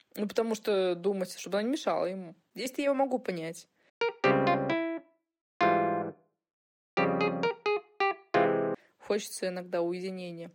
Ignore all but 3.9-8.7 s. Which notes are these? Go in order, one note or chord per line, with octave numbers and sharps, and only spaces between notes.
A#4
C#2 C#3 G3 C4 G4
F4
E4
G#2 E3 G3 F4
F2 C#3 G3 C4 G4
G#4
A#4
G#4
G4
C3 E3 G#3 C4 F4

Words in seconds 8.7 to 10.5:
Хочется иногда уединения.